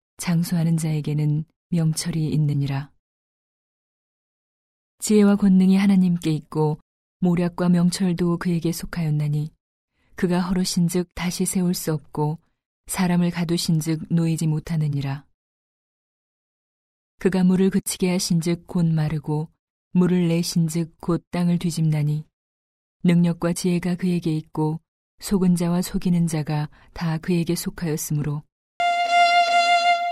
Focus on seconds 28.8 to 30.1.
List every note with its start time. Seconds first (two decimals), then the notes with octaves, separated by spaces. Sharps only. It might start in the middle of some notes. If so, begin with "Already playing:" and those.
Already playing: F5
29.09 F5
29.51 F5